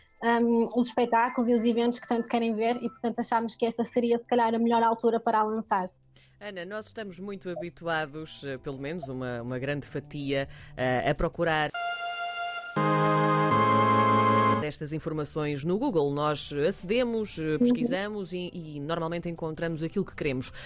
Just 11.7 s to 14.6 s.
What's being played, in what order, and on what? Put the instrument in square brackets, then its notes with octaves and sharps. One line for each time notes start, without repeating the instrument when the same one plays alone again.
[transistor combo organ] F5
D#3 G#3 C5
A2 G#3 C#4 C5 C6